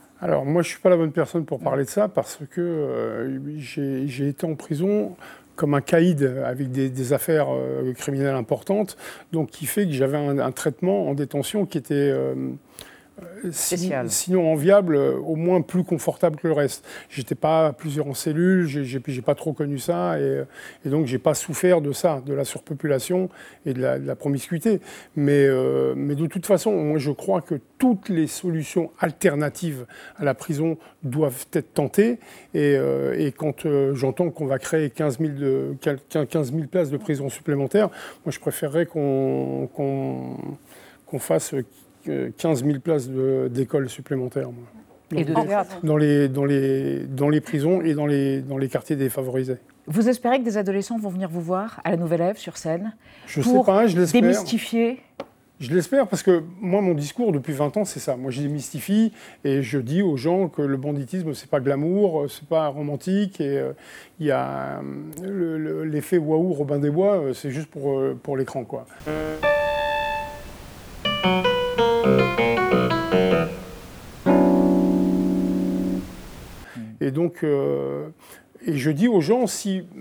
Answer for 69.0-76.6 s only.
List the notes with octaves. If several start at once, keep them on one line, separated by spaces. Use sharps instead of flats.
D#3
D5 A5
D5
F#3
B4
A#3
C2
F4
A#2
F#4
B1
E4
F#2
E2
F#3 B3 C#4 D4 E4